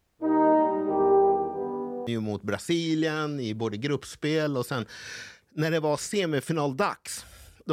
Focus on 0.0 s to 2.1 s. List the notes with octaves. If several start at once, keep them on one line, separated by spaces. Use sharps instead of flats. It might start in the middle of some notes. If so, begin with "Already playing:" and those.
A#2 G3 D#4
G#2 G3
E2 D#3 G3 G4
E2 D#3 G3
G2 G3 B3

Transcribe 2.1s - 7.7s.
ju mot Brasilien i både gruppspel och sen när det var semifinaldags då